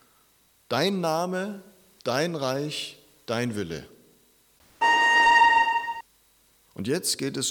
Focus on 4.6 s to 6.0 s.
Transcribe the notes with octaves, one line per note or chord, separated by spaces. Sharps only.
A#5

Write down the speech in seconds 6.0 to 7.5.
Und jetzt geht es